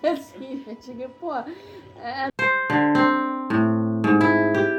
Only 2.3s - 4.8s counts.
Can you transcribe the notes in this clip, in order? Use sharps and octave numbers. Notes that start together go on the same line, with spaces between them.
C5
D3
C4
A2
G#2
E4
G4